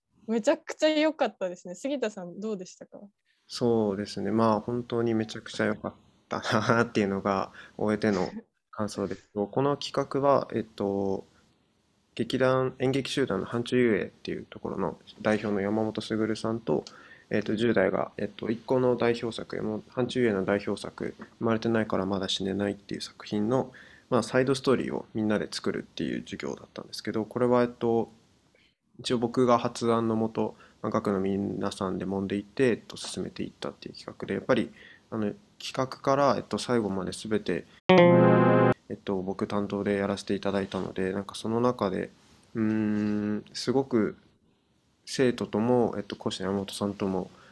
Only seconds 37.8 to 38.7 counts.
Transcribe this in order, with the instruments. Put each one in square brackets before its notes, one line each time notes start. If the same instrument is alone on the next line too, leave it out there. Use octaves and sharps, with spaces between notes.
[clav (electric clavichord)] F#3
[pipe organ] B2 G#3 C4 [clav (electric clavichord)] F3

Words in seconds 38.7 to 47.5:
えっと、僕担当でやらせていただいたのでなんかその中でうんすごく生徒とも、えっと、講師の山本さんとも、